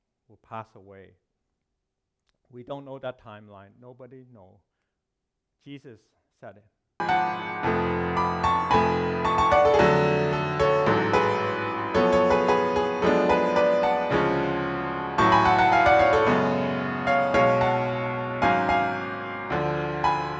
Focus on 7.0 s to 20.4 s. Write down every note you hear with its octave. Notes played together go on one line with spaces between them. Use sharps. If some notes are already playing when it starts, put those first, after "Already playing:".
Already playing: G#1 G#2 F3 G#3 G#5 B5
F#5 A5
F1 F2 F3 A3
B5 D6
A5 C#6
F1 F2 F3 A3 G#5 B5
A5 C#6
A5 C#6
D5 F#5
A4
G#4
F2 D3 F#3 A3 A4
A4
A4 C#5
A1 G#2 F#3 A4
G#4 B4
F#2 F3 B3 A4 C#5
A4 C#5
G#4 B4
G#4 B4
G#4
F#2 F3 G#3 B3 D4 A4
G#4 B4
B4 D5
F#5 A5
D2 C#3 F3 G#3 C#4
A1 A2 F#3 A5 C#6
G#5 B5
F#5 A5
F#5 A5
F5 G#5
D5 F#5
C#5 F5
A4 C#5
F#2 C#3 G#3 B3
C#5 F5
B1 B2 G#3 C#5 F5
F#5 A5
G#1 G#2 F#3 C#4 F5 G#5
F5 G#5
D2 D3 F3
G#5 B5